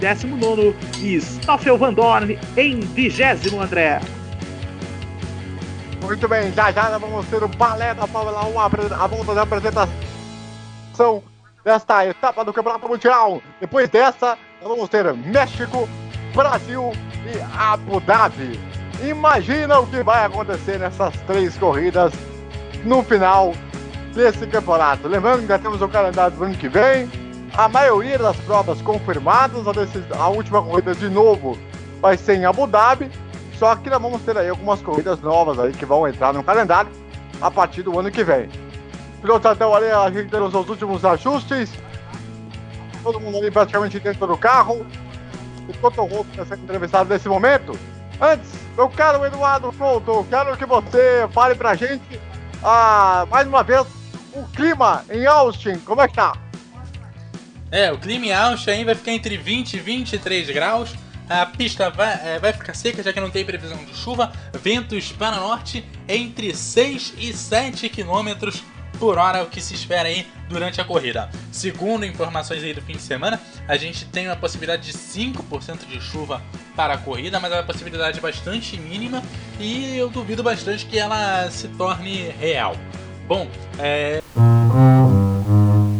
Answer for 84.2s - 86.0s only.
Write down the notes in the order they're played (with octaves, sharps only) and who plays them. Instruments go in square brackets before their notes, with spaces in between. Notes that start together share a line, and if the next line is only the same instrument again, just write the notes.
[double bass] A#2
C3
G2
G#2